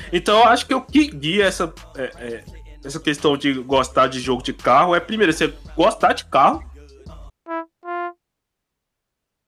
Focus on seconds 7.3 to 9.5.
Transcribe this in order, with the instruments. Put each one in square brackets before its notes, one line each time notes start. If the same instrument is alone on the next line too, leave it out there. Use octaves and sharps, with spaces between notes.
[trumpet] E4
F4